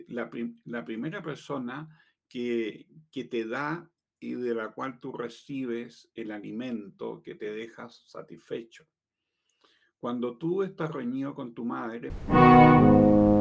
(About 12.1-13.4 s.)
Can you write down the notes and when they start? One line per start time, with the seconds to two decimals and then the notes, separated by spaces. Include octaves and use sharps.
12.31 B2 D#3 B3 F#4
12.78 G#2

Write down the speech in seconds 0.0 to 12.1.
la, primera persona que, que te da y de la cual tú recibes el alimento que te dejas satisfecho. Cuando tú estás reñido con tu madre,